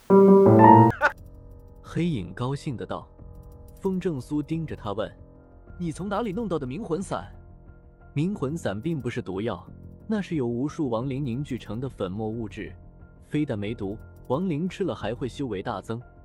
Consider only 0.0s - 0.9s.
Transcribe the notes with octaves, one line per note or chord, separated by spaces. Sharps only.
G3
G3
A2
A5
A#2 A#5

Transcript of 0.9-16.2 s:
黑影高兴的道。风正苏盯着他问：“你从哪里弄到的冥魂散？”冥魂散并不是毒药，那是由无数亡灵凝聚成的粉末物质。非但没毒，亡灵吃了还会修为大增。